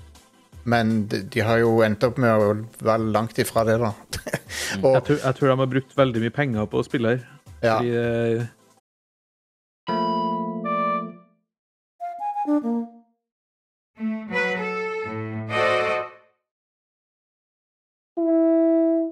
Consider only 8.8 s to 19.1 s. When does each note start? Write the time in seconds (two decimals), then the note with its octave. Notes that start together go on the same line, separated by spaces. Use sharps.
9.88 F3 A3 A#3 B5
10.65 D5
12.01 F5
12.20 G#5
12.34 G#5
12.46 D4
12.63 A#3
13.99 A3
14.30 F#3 B4
14.59 A4
15.06 A2
15.51 F#4 A4 C5 D5 D#5
18.18 E4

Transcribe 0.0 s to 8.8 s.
Men de, de har jo endt opp med å være langt ifra det, da. Jeg, tror, jeg tror de har brukt veldig mye penger på spillet her. ja, Fordi eh,